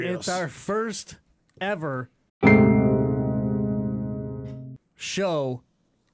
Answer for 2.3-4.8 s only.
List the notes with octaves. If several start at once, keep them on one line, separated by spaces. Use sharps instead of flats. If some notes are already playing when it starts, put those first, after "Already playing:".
D#1 G#2 C3 A3 G4 C7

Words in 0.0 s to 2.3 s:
It's our first ever